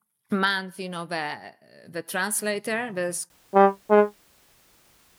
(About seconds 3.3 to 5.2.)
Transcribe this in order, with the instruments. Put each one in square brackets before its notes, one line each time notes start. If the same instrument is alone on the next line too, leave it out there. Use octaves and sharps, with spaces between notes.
[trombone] G3
G#3